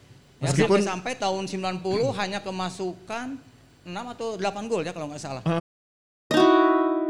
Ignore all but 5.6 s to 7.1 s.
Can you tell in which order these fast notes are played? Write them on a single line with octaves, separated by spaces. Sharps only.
D#5 D#4 F#4 E4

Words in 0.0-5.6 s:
Ya, Meskipun- sampai, sampai tahun 90 hanya kemasukan 6 atau 8 gol ya kalau nggak salah.